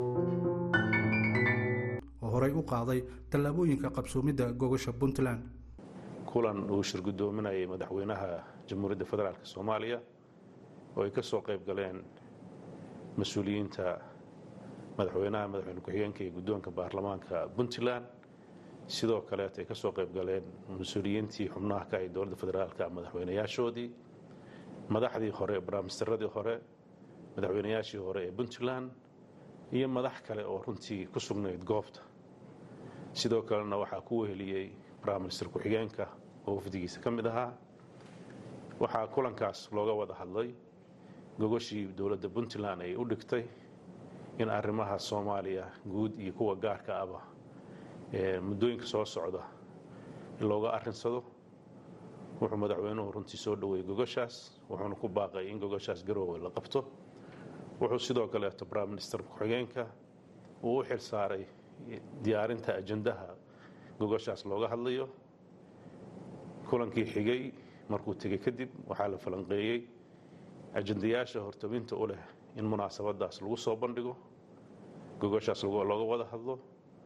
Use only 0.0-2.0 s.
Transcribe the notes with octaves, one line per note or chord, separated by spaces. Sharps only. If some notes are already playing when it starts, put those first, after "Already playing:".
Already playing: B2
F3
F3
A2 F#6 A6
A6 C#7
A2
D7
C#7
B2 B6
A6 C#7
B2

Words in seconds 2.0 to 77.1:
oo horey u qaaday tallaabooyinka qabsoomidda gogasha puntland. Kulan uu shirgudoominayay madaxweynaha jamhuuriyadda federaalk soomaaliya oo ay ka soo qayb galeen mas'uuliyiinta madaxweynaha madaxweyne ku-xigeenka iyo guddoonka baarlamaanka puntland. Sidoo kaleet ay ka soo qayb galeen mas'uuliyiintii xubnaha ka ay dowladda federaalka madaxweynayaashoodii. Madaxdii hore baraamistaradii hore madaxweynayaashii hore ee puntland iyo madax kale oo runtii ku sugnayd goobta. Sidoo kalena waxaa ku weheliyey baraminister ku-xigeenka oo wafdigiisa ka mid ahaa. Waxaa kulankaas looga wada hadlay gogoshii dowladda puntland ay u dhigtay in arrimaha soomaaliya guud iyo kuwa gaarka aba muddooyinka soo socda looga arrinsado wuxuu madaxweynuhu runtii soo dhoweeyey gogoshaas wuxuuna ku baaqay in gogoshaas garoowe la qabto. Wuxuu sidoo kaleeto briminister ku-xigeenka uu u xil saaray diyaarinta ajandaha gogoshaas looga hadlayo. Kulankii xigay markuu tegey kadib waxaa la falanqeeyey. Ajandayaasha hortabinta u leh in munaasabadaas lagu soo bandhigo gogoshaas looga wada hadlo